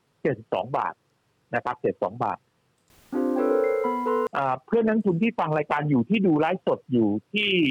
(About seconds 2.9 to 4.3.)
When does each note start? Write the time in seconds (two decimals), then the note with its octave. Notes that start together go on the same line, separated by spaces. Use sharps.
3.13 C4 D4 F4 G4 C5
3.36 A4 B4 C#5 G5
3.49 A4 A#4 C5
3.64 C7
3.84 B3 B5
4.06 A4 B4 A#5 C6